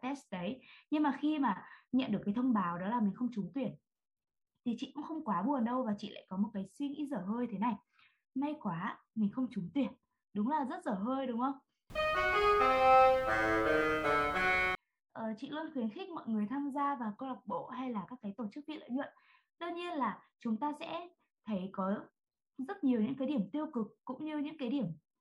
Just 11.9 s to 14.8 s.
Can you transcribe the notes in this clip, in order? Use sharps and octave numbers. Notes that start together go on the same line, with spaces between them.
D#5
F#4
G#4
C4
A2
D#3
D3
F#3